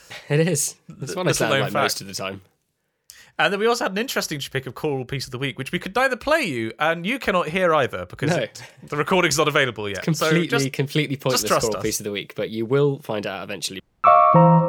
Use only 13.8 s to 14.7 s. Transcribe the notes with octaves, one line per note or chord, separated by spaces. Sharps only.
D#5 F5 C#6 D6 E6
E3 C5 A#5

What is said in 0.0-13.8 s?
it is. That's what I little sound like fact. most of the time. And then we also had an interesting pick of choral piece of the week, which we could neither play you and you cannot hear either because No. it- the recording's not available yet. completely, so just completely pointless trust score us. piece of the week, but you will find out eventually.